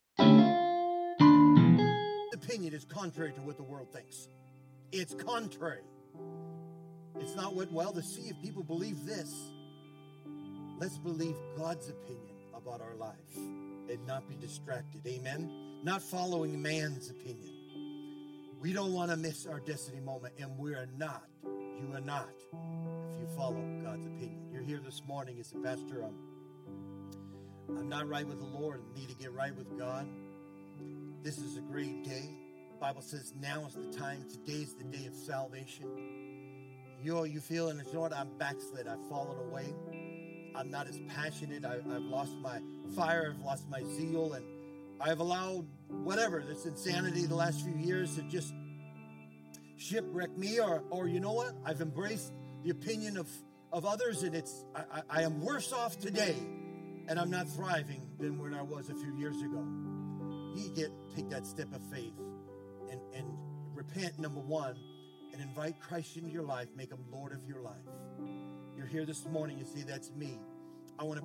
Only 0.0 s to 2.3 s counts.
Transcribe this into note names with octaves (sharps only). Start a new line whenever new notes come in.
D3 A3 C#4 E4 G4
F4
D#2 D4 B5 C6
B2 E3 F3 G#3
G#4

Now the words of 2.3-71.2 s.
opinion is contrary to what the world thinks. It's contrary. It's not what, well, to see if people believe this. Let's believe God's opinion about our life and not be distracted. Amen. Not following man's opinion. We don't want to miss our destiny moment, and we are not. You are not. If you follow God's opinion, you're here this morning as a pastor. I'm, I'm not right with the Lord and need to get right with God. This is a great day. Bible says now is the time. Today is the day of salvation. You you feeling, you know what? I'm backslid. I've fallen away. I'm not as passionate. I, I've lost my fire. I've lost my zeal, and I've allowed whatever, this insanity the last few years to just shipwreck me, or, or you know what? I've embraced the opinion of, of others, and it's I, I am worse off today, and I'm not thriving than when I was a few years ago. You get take that step of faith and, and repent, number one, and invite Christ into your life, make him Lord of your life. You're here this morning, you see, that's me. I want